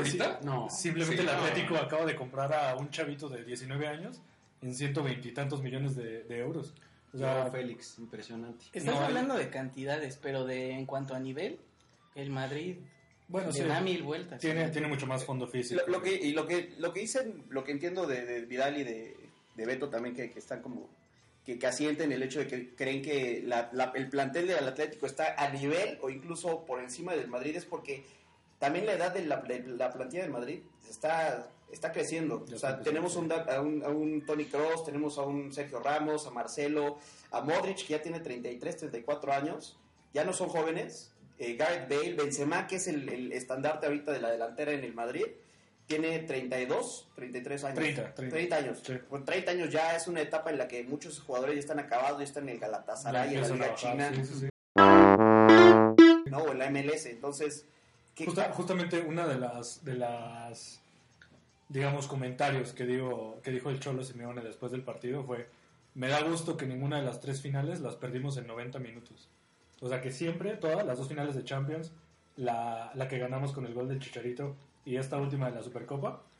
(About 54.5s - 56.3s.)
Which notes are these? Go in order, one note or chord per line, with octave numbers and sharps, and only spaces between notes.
G2 E4
A2
E4
F4
E4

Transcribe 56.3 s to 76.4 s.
¿no? o en la MLS. Entonces, ¿qué- Justa- justamente una de las de las digamos comentarios que digo que dijo el Cholo Simeone después del partido fue me da gusto que ninguna de las tres finales las perdimos en 90 minutos. O sea que siempre, todas las dos finales de Champions, la, la que ganamos con el gol del Chicharito y esta última de la Supercopa,